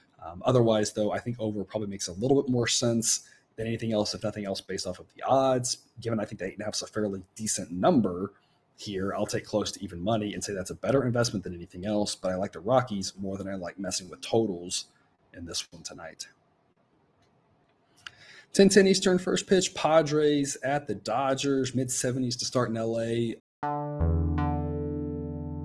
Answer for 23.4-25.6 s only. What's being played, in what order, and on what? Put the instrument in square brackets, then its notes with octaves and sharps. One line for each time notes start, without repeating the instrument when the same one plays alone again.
[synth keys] D3
E2
D3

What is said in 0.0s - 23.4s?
Um, otherwise, though, I think over probably makes a little bit more sense than anything else, if nothing else, based off of the odds. Given I think that eight and a half is a fairly decent number here, I'll take close to even money and say that's a better investment than anything else. But I like the Rockies more than I like messing with totals in this one tonight. 10 10 Eastern first pitch, Padres at the Dodgers, mid 70s to start in LA,